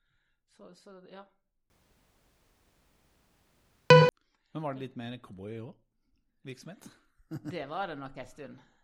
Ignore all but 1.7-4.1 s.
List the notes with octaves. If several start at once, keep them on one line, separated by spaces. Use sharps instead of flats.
D#3 B4